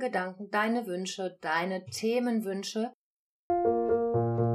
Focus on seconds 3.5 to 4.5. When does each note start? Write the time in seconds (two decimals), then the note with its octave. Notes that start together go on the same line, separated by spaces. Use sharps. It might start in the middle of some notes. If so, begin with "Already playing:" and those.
Already playing: F4
3.65 A#3
3.89 A#3
4.14 A#2
4.38 A#2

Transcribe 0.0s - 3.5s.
Gedanken, deine Wünsche, deine Themenwünsche